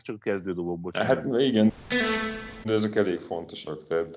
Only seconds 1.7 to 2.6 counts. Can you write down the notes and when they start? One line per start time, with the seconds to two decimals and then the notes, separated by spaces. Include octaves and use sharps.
1.92 B3
2.00 A3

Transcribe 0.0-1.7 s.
csak kezdődobók, bocsánat. Hát igen,